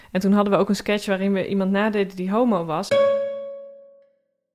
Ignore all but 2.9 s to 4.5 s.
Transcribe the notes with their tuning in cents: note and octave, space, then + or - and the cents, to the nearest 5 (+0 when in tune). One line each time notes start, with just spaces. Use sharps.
C#5 +5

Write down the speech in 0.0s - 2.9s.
En toen hadden we ook een sketch waarin we iemand nadeden die homo was.